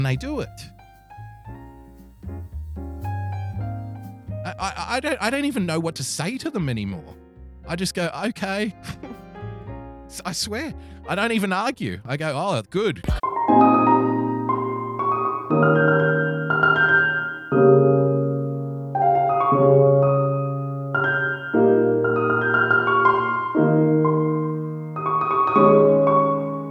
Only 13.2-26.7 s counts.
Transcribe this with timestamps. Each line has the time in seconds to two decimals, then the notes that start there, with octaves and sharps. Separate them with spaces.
13.23 C6
13.36 A#5
13.48 A#2 G3 C4 D#4 G#5
13.61 D#6
13.74 D#6
13.87 A#5
14.49 C6
14.99 C#6
15.12 D#6
15.25 C#6
15.50 D#3 A#3 C#4 D#6
15.63 F6
15.75 G6
15.88 F6
16.00 G6
16.50 F6
16.63 F6
16.76 G6
16.89 G6
17.52 C#3 G3 A#3 C#4 D#6
18.95 G5
19.02 F5
19.15 F5
19.29 D#6
19.40 C#6
19.52 C#3 G3 C#4
20.02 D#6
20.95 F6
21.04 G6
21.53 A#2 G3 A#3 D#4
22.04 F6
22.16 D#6
22.30 F6
22.41 G6
22.54 F6
22.71 F6
22.87 C#6
23.05 C6
23.55 D#3 A#3 D#4
24.05 C6
24.96 D#6
25.06 C#6
25.21 D#6
25.31 C#6
25.47 D#6
25.56 D#3 G#3 C#4 C#6
26.07 C#6